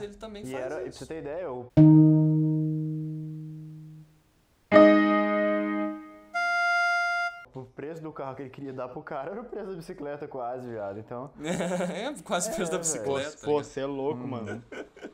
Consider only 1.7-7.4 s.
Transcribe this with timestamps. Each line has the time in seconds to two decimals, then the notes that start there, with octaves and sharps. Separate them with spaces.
1.77 D#3 D#4
4.72 G#3 D#4 D#5
6.35 F5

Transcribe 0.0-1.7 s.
ele também e faz era, e pra isso. você ter ideia, o,